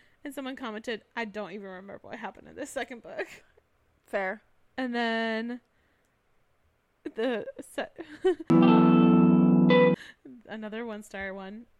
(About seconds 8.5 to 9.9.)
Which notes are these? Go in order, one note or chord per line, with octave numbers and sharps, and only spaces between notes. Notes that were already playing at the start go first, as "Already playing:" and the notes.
Already playing: F#2 E3 B3 E4
G4
A4
B4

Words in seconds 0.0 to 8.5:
And someone commented, "I don't even remember what happened in this second book." Fair. And then the set